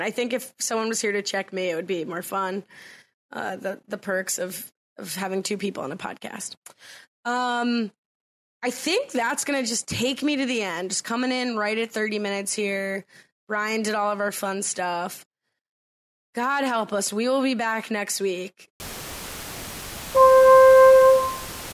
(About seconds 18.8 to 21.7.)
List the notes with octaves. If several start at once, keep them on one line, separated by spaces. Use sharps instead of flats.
C5 C6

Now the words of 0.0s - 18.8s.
I think if someone was here to check me, it would be more fun. Uh, the the perks of of having two people on a podcast. Um, I think that's gonna just take me to the end. Just coming in right at thirty minutes here. Brian did all of our fun stuff. God help us. We will be back next week.